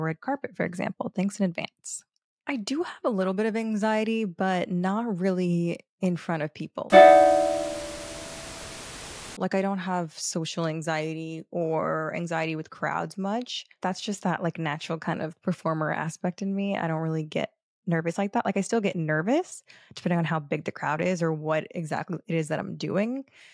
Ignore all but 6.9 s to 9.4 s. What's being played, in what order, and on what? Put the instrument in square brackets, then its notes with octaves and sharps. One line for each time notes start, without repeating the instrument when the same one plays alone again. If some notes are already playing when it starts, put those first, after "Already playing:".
[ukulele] D#4 E4 D5 F#5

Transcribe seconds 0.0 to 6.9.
red carpet, for example? Thanks in advance. I do have a little bit of anxiety, but not really in front of people.